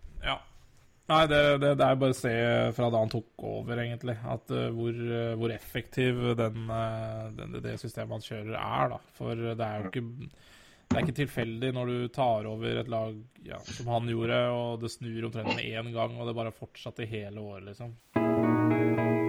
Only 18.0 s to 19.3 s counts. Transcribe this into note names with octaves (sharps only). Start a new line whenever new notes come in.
A#2 E4 G#4
A#2
D#4 F#4
A#2
E4 G#4
A#2
A#2 E4 G#4